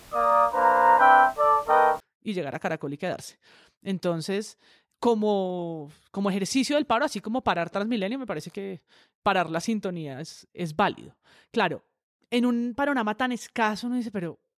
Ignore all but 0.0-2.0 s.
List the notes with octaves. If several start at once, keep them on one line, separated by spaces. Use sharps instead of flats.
A#3 D5 D#6
A#3 D4 B4 C5 A#5
C4 D4 B4 E5 G5
A4 D5
A3 D4 A#4 B4 D#5 G5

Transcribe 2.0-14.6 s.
y llegar a Caracol y quedarse. Entonces, como, como ejercicio del paro, así como parar Transmilenio, me parece que parar la sintonía es, es válido. Claro, en un panorama tan escaso, uno dice, pero